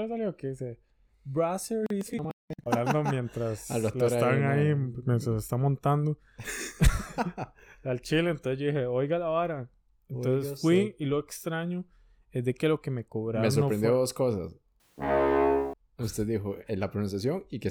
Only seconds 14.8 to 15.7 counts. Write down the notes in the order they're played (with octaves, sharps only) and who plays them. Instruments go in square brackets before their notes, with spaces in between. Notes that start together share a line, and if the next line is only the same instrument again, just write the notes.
[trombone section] C#2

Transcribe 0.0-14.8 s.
le salió que dice, Brazzers. y- Hablando mientras lo están ahí, mientras se está montando al chile. Entonces yo dije, oiga la vara. Entonces Oiga fui y lo extraño es de que lo que me cobraron. Me no sorprendió fue- dos cosas.